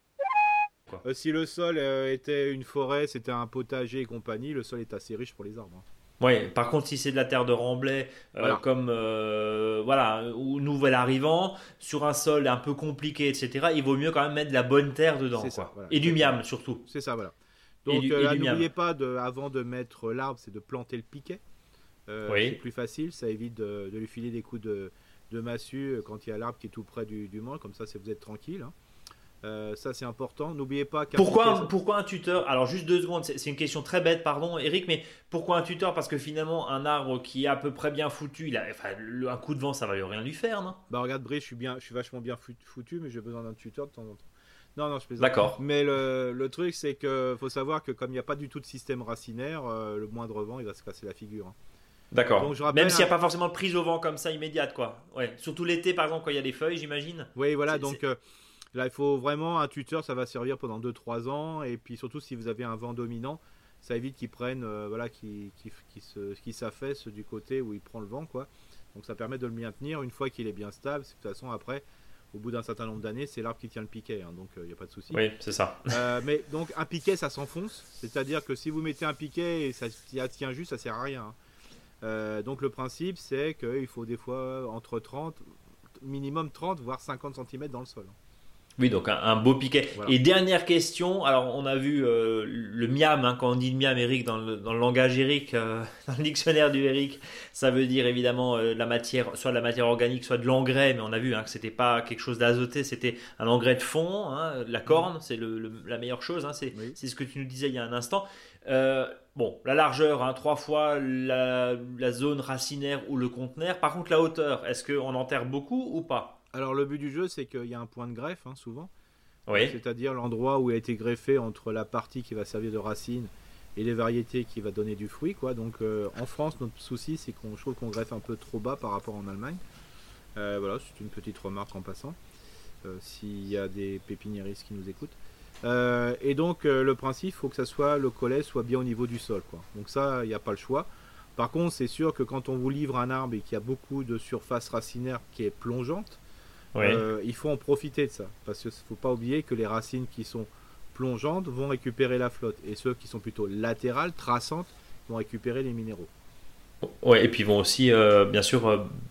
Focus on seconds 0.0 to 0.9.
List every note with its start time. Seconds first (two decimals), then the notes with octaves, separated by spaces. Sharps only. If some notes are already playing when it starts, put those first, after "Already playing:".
0.19 C#5
0.24 G5
0.29 C6
0.34 G#5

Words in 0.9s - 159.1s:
euh, si le sol euh, était une forêt, c'était un potager et compagnie, le sol est assez riche pour les arbres. Hein. Par contre, si c'est de la terre de remblai, euh, comme voilà, ou nouvel arrivant, sur un sol un peu compliqué, etc., il vaut mieux quand même mettre de la bonne terre dedans. et du miam surtout. C'est ça, voilà. Donc euh, n'oubliez pas, de, avant de mettre l'arbre, c'est de planter le piquet. Euh, c'est plus facile, ça évite de, lui filer des coups de, massue euh, quand il y a l'arbre qui est tout près du, du comme ça vous êtes tranquille. Hein. ça c'est important. N'oubliez pas. Pourquoi, pourquoi un tuteur? Alors juste deux secondes, c'est une question très bête, pardon, Eric, mais pourquoi un tuteur? Parce que finalement, un arbre qui est à peu près bien foutu, il a, enfin, un coup de vent, ça va rien lui faire, non? Bah regarde, Brice, je suis bien, je suis vachement bien foutu, mais j'ai besoin d'un tuteur de temps en temps. Non, non, je plaisante. D'accord. Mais le, le truc, c'est que faut savoir que comme il n'y a pas du tout de système racinaire, euh, le moindre vent, il va se casser la figure. Hein. D'accord. Même s'il n'y a pas forcément de prise au vent comme ça immédiate, quoi. Ouais. Surtout l'été, par exemple, quand il y a des feuilles, j'imagine. Oui, voilà. Donc euh, là, il faut vraiment un tuteur, ça va servir pendant 2-3 ans. Et puis surtout, si vous avez un vent dominant, ça évite qu'il prenne, voilà, qu'il qui s'affaisse du côté où il prend le vent, quoi. Donc ça permet de le maintenir une fois qu'il est bien stable. De toute façon, après, au bout d'un certain nombre d'années, c'est l'arbre qui tient le piquet, hein, donc il n'y a pas de souci. Oui, c'est ça. mais donc un piquet, ça s'enfonce, c'est-à-dire que si vous mettez un piquet et ça tient juste, ça sert à rien. Hein. Donc le principe, c'est qu'il faut des fois entre 30, minimum 30, voire 50 cm dans le sol. Oui, donc un, beau piquet. Et dernière question, alors on a vu euh, le miam, hein, quand on dit le miam, Eric, dans le, dans le langage Eric, euh, dans le dictionnaire du Eric, ça veut dire évidemment euh, la matière, soit de la matière organique, soit de l'engrais, mais on a vu hein, que c'était pas quelque chose d'azoté, c'était un engrais de fond, hein, la corne, c'est le, la meilleure chose, hein, c'est c'est ce que tu nous disais il y a un instant. bon, la largeur, hein, trois fois la, la zone racinaire ou le conteneur. Par contre, la hauteur, est-ce qu'on enterre beaucoup ou pas? Alors le but du jeu, c'est qu'il y a un point de greffe, hein, souvent. Oui. C'est-à-dire l'endroit où a été greffé entre la partie qui va servir de racine et les variétés qui va donner du fruit. Quoi. Donc euh, en France, notre souci, c'est qu'on trouve qu'on greffe un peu trop bas par rapport en Allemagne. Euh, voilà, c'est une petite remarque en passant. Euh, s'il y a des pépiniéristes qui nous écoutent. et donc le principe, il faut que ça soit le collet soit bien au niveau du sol. Quoi. Donc ça, il n'y a pas le choix. Par contre, c'est sûr que quand on vous livre un arbre et qu'il y a beaucoup de surface racinaire qui est plongeante, euh, il faut en profiter de ça. Parce qu'il ne faut pas oublier que les racines qui sont plongeantes vont récupérer la flotte. Et ceux qui sont plutôt latérales, traçantes, vont récupérer les minéraux. Ouais, et puis vont aussi, euh, bien sûr, euh,